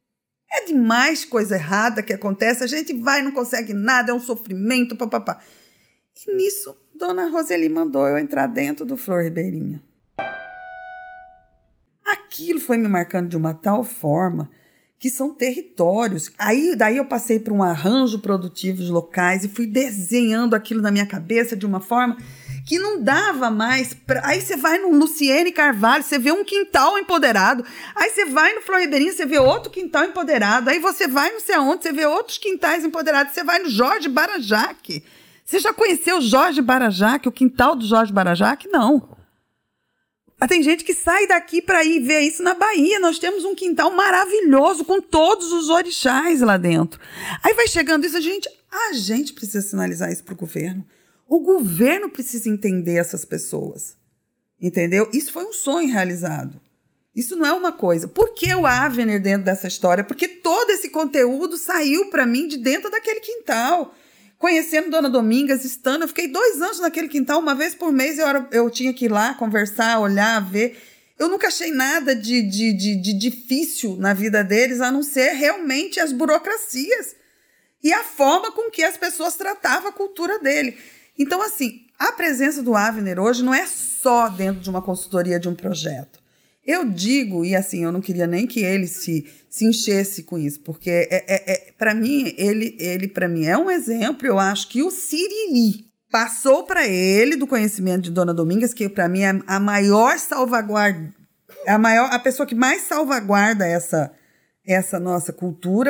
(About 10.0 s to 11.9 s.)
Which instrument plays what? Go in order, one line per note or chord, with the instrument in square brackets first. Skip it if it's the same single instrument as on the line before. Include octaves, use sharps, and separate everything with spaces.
[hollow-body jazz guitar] E5 [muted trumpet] F#5 [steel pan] G5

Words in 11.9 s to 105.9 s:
Aquilo foi me marcando de uma tal forma que são territórios. Aí daí eu passei para um arranjo produtivo de locais e fui desenhando aquilo na minha cabeça de uma forma que não dava mais. Pra... Aí você vai no Luciene Carvalho, você vê um quintal empoderado. Aí você vai no Flor Ribeirinho, você vê outro quintal empoderado. Aí você vai não sei aonde, você vê outros quintais empoderados. Você vai no Jorge Barajaque. Você já conheceu o Jorge Barajaque, o quintal do Jorge Barajaque? Não. Mas tem gente que sai daqui para ir ver isso na Bahia. Nós temos um quintal maravilhoso com todos os orixás lá dentro. Aí vai chegando isso, a gente, a gente precisa sinalizar isso para o governo. O governo precisa entender essas pessoas. Entendeu? Isso foi um sonho realizado. Isso não é uma coisa. Por que o Avener dentro dessa história? Porque todo esse conteúdo saiu para mim de dentro daquele quintal conhecendo Dona Domingas, estando, eu fiquei dois anos naquele quintal, uma vez por mês eu, era, eu tinha que ir lá conversar, olhar, ver. Eu nunca achei nada de, de, de, de difícil na vida deles, a não ser realmente as burocracias e a forma com que as pessoas tratavam a cultura dele. Então, assim, a presença do Avner hoje não é só dentro de uma consultoria de um projeto. Eu digo, e assim, eu não queria nem que ele se, se enchesse com isso, porque é, é, é para mim, ele, ele para mim é um exemplo. Eu acho que o Siriri passou para ele do conhecimento de Dona Domingas, que para mim é a maior salvaguarda, a maior, a pessoa que mais salvaguarda essa, essa nossa cultura